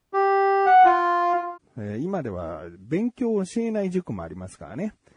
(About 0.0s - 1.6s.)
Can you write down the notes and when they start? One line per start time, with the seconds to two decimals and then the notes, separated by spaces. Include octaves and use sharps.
0.13 G4
0.66 F#5
0.85 F4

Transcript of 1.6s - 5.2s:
えー今では勉強を教えない塾もありますからね。